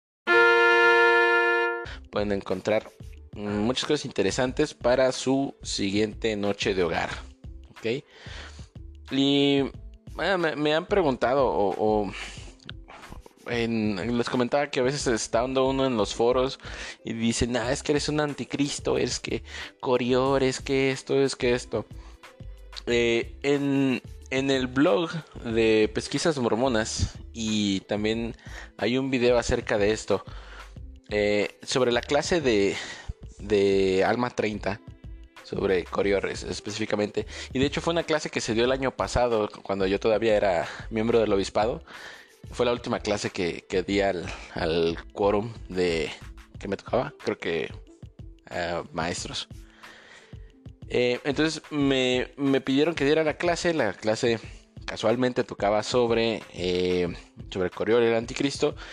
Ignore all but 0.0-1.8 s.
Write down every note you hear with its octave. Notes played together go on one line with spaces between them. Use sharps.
F4 A#4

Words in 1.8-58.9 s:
pueden encontrar muchas cosas interesantes para su siguiente noche de hogar. ¿Ok? Y me, han preguntado o les comentaba que a veces estando uno en los foros y dicen, ah, es que eres un anticristo, es que Corior, es que esto, es que esto. Eh, en, el blog de pesquisas mormonas y también hay un video acerca de esto eh, sobre la clase de, de Alma 30 sobre Corior específicamente y de hecho fue una clase que se dio el año pasado cuando yo todavía era miembro del obispado fue la última clase que, di al, quórum de que me tocaba, creo que eh, maestros. Eh, entonces me, pidieron que diera la clase, la clase casualmente tocaba sobre, eh, sobre Coriol el anticristo